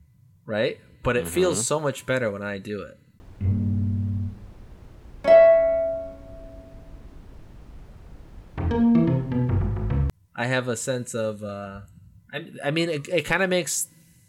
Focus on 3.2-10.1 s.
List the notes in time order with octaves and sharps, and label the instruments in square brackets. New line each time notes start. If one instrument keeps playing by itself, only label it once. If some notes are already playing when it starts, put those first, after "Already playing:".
[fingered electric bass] G2 A#2
[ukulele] C#4 E5
[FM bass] E1
A#3
E3
C3
B2
G1
G#1
G#1
C#2